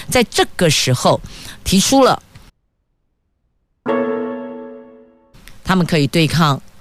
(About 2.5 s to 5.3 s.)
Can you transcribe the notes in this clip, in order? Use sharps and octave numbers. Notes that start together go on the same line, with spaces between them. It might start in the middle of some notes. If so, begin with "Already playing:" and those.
A#3 B3 E4 A4 C#5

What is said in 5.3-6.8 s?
他们可以对抗